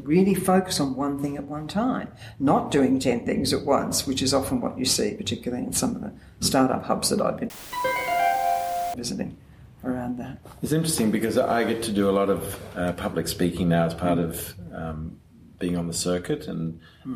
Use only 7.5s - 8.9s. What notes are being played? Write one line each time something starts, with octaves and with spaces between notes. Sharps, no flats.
B5
C5
F#5
F5
G5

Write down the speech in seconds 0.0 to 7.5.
really focus on one thing at one time, not doing 10 things at once, which is often what you see, particularly in some of the startup hubs that I've been